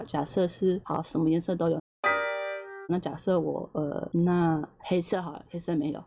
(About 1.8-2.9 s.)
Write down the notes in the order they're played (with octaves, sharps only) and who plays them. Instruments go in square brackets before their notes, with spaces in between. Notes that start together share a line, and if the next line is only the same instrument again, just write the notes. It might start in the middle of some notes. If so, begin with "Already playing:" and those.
[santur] G4 A#4 [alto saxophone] D5 [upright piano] D#6 B6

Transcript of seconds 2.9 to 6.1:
那假设我呃，那黑色好了，黑色没有。